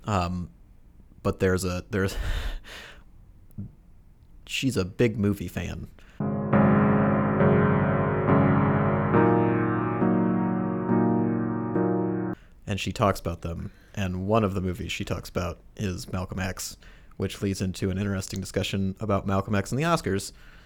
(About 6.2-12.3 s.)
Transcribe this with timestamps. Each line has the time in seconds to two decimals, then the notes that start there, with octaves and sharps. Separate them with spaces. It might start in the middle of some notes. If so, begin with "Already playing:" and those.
Already playing: G#1 F#2 C#3 G#3
6.53 G#1 F#2 C#3 G#3
7.40 G#1 F#2 C#3 G#3
8.27 G#1 F#2 C#3 G#3
9.14 A#2 F#3 A#3 D#4
10.01 A#2 F#3 A#3 D#4
10.89 A#2 F#3 A#3 D#4
11.75 A#2 F#3 A#3 D#4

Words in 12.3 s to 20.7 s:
and she talks about them. And one of the movies she talks about is Malcolm X, which leads into an interesting discussion about Malcolm X and the Oscars.